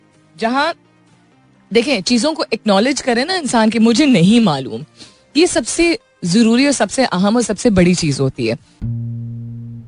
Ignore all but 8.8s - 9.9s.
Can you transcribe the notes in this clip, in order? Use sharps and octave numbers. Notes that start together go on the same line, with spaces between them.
A#2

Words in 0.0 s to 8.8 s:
जहाँ, देखें, चीज़ों को एक्नॉलेज करें ना इंसान की मुझे नहीं मालूम। ये सबसे ज़रूरी और सबसे अहम और सबसे बड़ी चीज़ होती है।